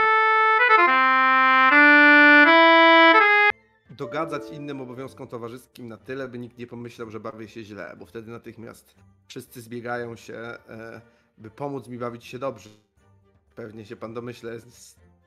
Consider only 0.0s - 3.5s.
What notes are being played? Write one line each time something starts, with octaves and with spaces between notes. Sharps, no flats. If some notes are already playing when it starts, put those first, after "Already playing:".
Already playing: A4
B4
A4
F4
C4
D4
E4
A4
G#4